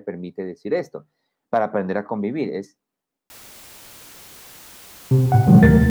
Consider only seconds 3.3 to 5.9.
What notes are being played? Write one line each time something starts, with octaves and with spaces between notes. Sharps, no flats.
C3
A2 F#5
A2 C3 D#3 F3 F#3 G#3
D2 A3 A#4 A6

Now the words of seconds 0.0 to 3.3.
permite decir esto, para aprender a convivir? Es